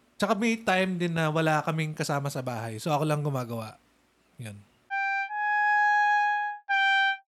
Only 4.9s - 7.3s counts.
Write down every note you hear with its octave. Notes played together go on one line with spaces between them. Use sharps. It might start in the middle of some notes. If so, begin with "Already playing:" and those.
Already playing: G5
G#5
G5